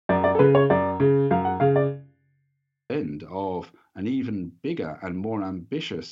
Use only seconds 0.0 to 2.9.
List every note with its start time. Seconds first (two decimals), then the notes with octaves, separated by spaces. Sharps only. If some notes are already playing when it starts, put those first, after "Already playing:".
0.09 F#2 D5
0.24 D5
0.35 A4
0.39 C#3 B4
0.55 C#5
0.70 F#2 D5
1.00 C#3
1.31 F#2 F5
1.45 F#5
1.60 C#3 F5
1.76 D5